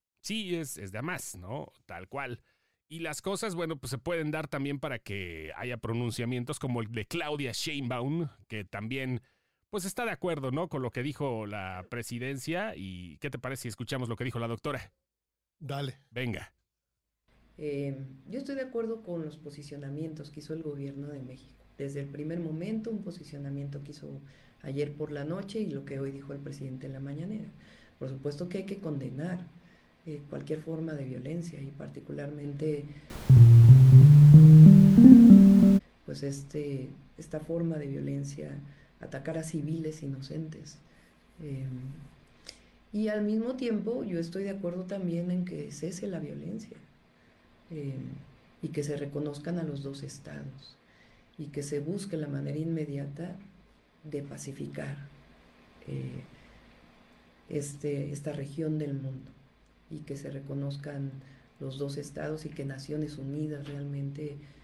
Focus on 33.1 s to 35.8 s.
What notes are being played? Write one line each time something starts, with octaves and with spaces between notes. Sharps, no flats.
C3
A#2
A#2
C3
C3
D3
D#3
G3
A#3
C4
A#3
G3
G3